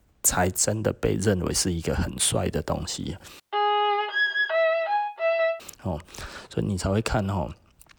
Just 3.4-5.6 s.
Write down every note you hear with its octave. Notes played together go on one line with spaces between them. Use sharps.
G#4
G#6
E5
G#5
E5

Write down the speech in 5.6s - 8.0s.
哦，所以你才会看哦，